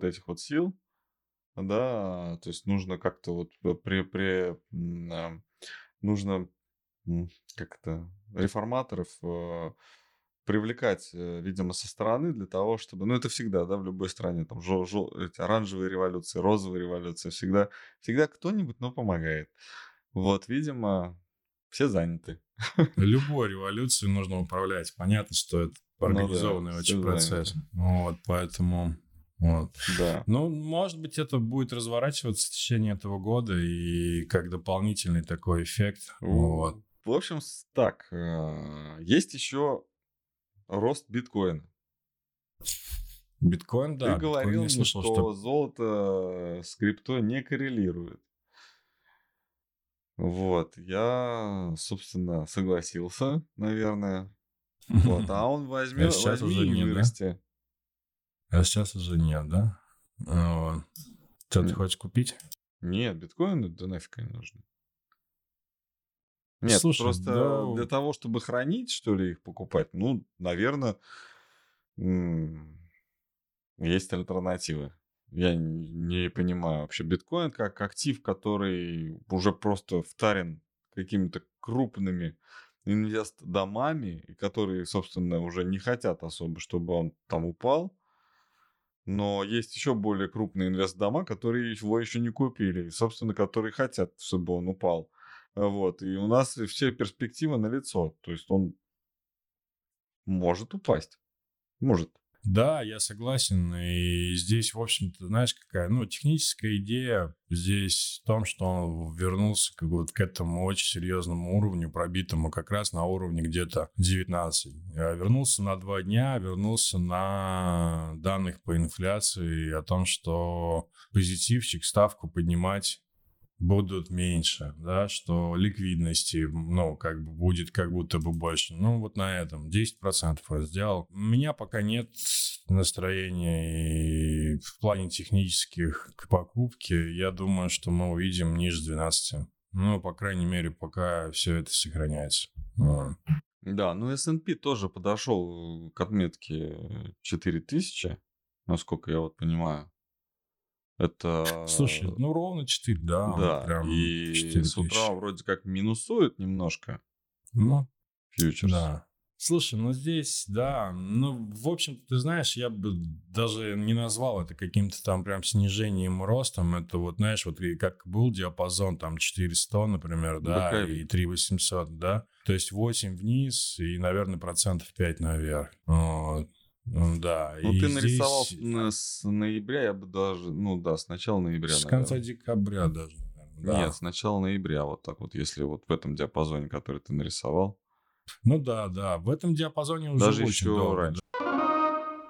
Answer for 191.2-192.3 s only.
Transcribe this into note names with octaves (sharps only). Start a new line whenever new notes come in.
B4
D4
F4
C#4
D#4